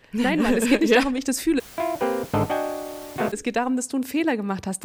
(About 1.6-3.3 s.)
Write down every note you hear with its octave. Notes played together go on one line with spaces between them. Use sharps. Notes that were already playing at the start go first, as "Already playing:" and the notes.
E4 F4
A#3 C4 G4 B4
G#1 G#2 D3 D4 A4 D#5
D4 F#4 D#5 G5 G#5
G#3 A3 B3 F4 F#4